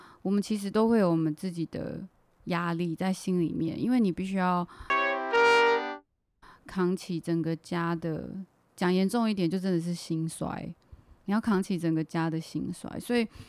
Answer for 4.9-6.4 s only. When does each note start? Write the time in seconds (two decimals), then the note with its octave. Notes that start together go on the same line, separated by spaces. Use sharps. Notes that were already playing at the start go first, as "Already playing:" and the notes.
Already playing: C4 E4 G4 C#5
5.32 B3 D4 G4 A#4